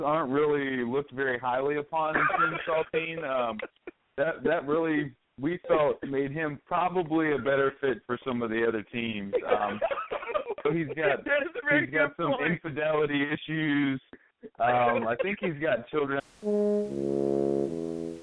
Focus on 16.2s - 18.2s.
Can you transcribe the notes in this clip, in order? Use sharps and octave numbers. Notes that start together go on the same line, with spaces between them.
G#3
C#2
E2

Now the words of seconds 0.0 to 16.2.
aren't really looked very highly upon in Team Saltine. Um, that that really we felt made him probably a better fit for some of the other teams. Um, so he's got That is a very he's got some point. infidelity issues. Um, I think he's got children